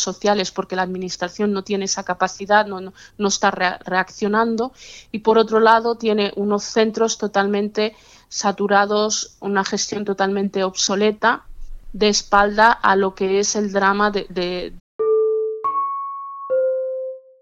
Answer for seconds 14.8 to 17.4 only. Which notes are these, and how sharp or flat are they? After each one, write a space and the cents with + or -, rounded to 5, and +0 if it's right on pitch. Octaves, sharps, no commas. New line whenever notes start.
A4 -10
C#6 -5
C5 -5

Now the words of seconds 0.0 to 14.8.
sociales porque la administración no tiene esa capacidad, no, no, está reaccionando. Y por otro lado, tiene unos centros totalmente saturados, una gestión totalmente obsoleta de espalda a lo que es el drama de,